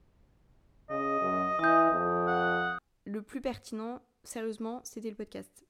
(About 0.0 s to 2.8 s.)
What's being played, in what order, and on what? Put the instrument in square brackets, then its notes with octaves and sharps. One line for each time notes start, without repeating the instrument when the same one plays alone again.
[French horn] C#3 [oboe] D#5
[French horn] F#2
[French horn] E3 [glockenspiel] D#6 G6
[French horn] F2
[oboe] F#5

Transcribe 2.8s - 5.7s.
le plus pertinent, sérieusement, c'était le podcast.